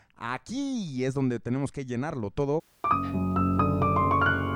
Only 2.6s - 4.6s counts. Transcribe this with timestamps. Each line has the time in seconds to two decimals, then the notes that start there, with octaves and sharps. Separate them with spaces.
2.84 D6
2.91 F#1 D#6
3.14 F#2
3.36 F#1 E6
3.58 D3 D#6
3.81 D3 D6
3.96 C6
4.03 F#1
4.11 C#6
4.21 F6
4.26 F#1 F#6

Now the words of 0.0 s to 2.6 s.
Aquí es donde tenemos que llenarlo todo.